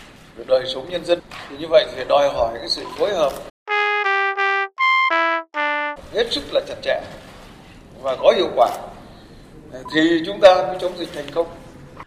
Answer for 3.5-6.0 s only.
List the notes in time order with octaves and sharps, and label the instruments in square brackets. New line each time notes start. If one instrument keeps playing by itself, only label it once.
[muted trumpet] G#4
G4
G4
C6
E4
D4